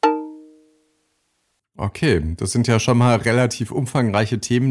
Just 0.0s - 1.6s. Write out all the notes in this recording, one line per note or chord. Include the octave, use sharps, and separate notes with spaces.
D#4 A#4 A5